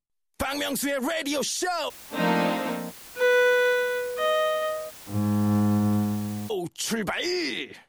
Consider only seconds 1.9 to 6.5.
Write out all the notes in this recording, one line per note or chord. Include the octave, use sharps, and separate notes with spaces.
F3 A3 A#3 C4 D4 D#4
B4
D#5
G#2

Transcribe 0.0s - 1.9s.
박명수의 라디오 쇼